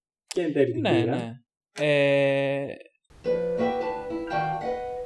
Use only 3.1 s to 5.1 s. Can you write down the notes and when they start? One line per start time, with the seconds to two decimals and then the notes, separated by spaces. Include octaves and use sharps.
3.24 F3 B4 D5
3.57 A#3 F#4 B4 E5 G5
3.80 D2 D4 B4 A5
4.10 E4
4.30 D#3 F#4 D5 F5 G5 A5
4.61 B4 D#5 F#5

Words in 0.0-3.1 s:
και εν τέλει την ναι, ναι. Ε,